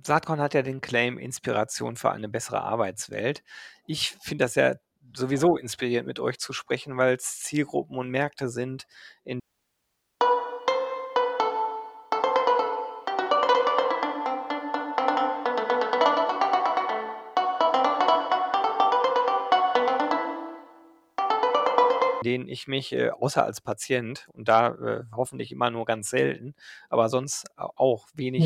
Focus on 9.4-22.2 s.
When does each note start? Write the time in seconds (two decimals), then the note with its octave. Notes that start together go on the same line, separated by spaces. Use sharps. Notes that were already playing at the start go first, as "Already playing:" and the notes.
10.21 B4
10.68 C5
11.16 B4
11.40 A4
12.12 A4
12.24 C5
12.36 C5
12.47 B4
12.59 A4
13.07 G4
13.19 F#4
13.31 D5
13.43 C5
13.49 B4
13.55 C5
13.67 D5
13.78 C5
13.90 E4
14.03 D4
14.26 C4
14.50 D4
14.74 D4
14.98 C4
15.08 D4
15.17 C4
15.46 B3
15.57 A3
15.70 B3
15.81 A3
15.93 B3
16.01 E4
16.06 D4
16.17 E4
16.29 F#4
16.41 G4
16.53 F#4
16.65 E4
16.77 F#4
16.89 A3
17.37 F#4
17.61 E4
17.74 C4
17.84 D4
18.00 F#4
18.08 E4
18.32 F#4
18.54 G4
18.64 A4
18.80 G4
18.92 B4
19.04 C5
19.16 B4
19.28 G4
19.52 F#4
19.75 B3
19.88 C4
20.00 D4
20.11 E4
21.18 G4
21.30 A4
21.43 B4
21.55 D5
21.66 C5
21.78 B4
21.90 C5
22.02 C5